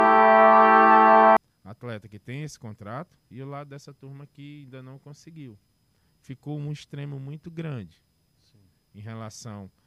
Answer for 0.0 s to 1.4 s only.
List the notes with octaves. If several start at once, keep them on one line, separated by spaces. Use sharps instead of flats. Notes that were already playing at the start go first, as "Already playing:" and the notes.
Already playing: A3 E4 G4
A5